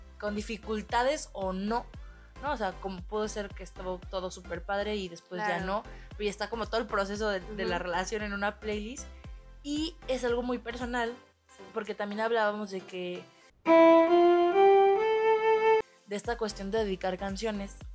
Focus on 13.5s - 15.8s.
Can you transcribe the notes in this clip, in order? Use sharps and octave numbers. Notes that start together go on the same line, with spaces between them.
E4
F4
G4
A4